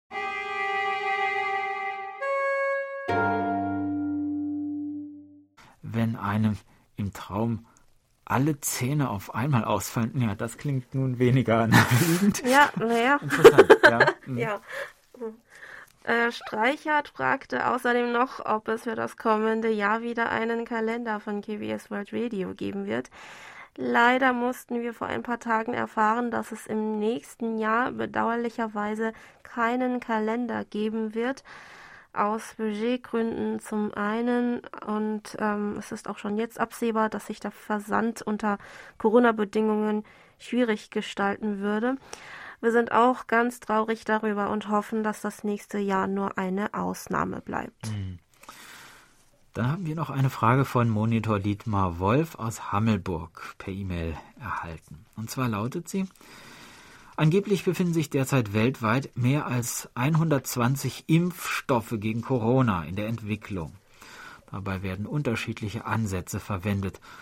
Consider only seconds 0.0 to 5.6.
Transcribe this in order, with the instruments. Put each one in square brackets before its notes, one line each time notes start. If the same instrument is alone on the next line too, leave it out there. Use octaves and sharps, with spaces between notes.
[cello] G4 G#4
[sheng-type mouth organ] C#5
[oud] G2 A#4 F5